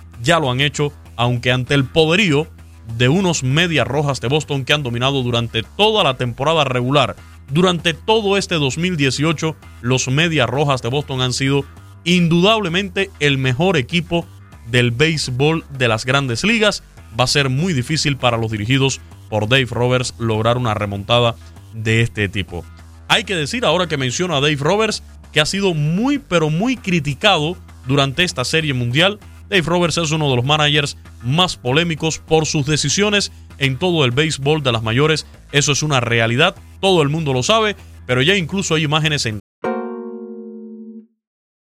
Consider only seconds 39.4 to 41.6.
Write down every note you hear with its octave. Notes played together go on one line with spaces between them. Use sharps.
A3 A#3 F#4 A#4 C5